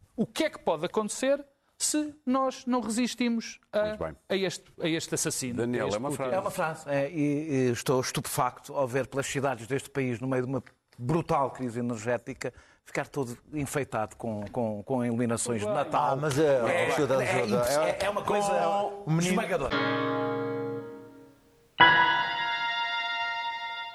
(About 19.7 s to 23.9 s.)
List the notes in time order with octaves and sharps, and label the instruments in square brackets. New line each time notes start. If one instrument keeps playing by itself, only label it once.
[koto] A#2 C#3 G#3 A#3 C#4 D#4
[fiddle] F5 A#5 [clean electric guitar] B5 [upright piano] F#6 G#6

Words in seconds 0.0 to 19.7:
o que é que pode acontecer se nós não resistimos a, a este, a este assassino. Daniel, a este é uma Putin. frase. É uma frase. É, e, e estou estupefacto ao ver pelas cidades deste país, no meio de uma brutal crise energética, ficar todo enfeitado com, com, com iluminações de Natal. Ah, mas é- é, é, é- é uma coisa esmagadora.